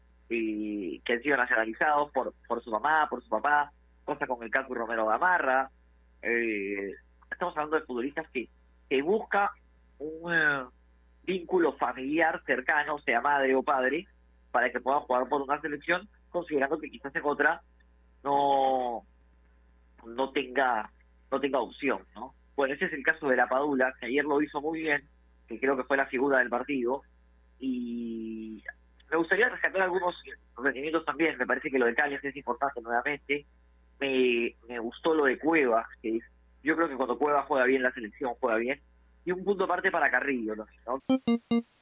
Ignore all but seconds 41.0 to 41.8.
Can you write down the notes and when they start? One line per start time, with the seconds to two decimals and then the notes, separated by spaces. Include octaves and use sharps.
41.10 C4
41.28 A#3
41.51 A#3